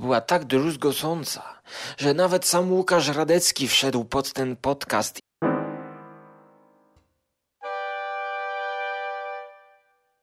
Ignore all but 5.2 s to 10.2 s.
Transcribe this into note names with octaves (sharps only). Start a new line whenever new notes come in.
D#3 E3 G#3 B3 C4 D4
B4 D5 G5